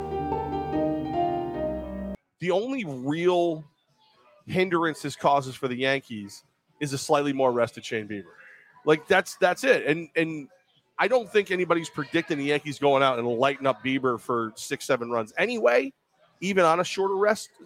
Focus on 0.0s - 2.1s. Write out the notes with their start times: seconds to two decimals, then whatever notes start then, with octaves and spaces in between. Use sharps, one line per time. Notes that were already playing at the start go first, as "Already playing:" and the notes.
Already playing: D#2 G4 G5
0.11 G4 G5
0.18 D3
0.32 A4 A5
0.46 D3
0.52 G4 G5
0.72 D#3 D#4 D#5
1.00 C3
1.05 G5
1.13 F4 F5
1.27 C3
1.54 C2 D#4 D#5
1.81 G3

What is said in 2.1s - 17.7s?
the only real hindrance this causes for the Yankees is a slightly more rested Shane Bieber. Like that's that's it. And and I don't think anybody's predicting the Yankees going out and lighting up Bieber for six, seven runs anyway, even on a shorter rest